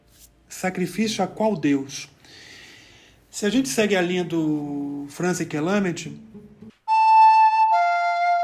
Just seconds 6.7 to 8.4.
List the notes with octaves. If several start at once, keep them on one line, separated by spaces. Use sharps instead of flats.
A5
F5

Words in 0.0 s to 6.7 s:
Sacrifício a qual Deus? Se a gente segue a linha do Francis Kelamet,